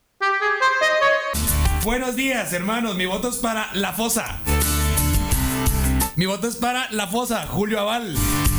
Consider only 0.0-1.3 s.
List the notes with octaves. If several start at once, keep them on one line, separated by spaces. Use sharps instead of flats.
G4
G#4
C5
D#5
C#5